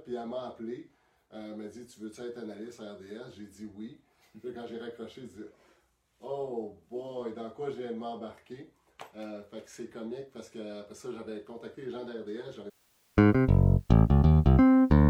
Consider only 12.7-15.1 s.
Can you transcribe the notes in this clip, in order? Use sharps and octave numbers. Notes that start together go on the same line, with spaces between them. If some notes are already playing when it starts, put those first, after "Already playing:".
G#2
C3
F#1
A1
C#2
D#2
C2
C4
D2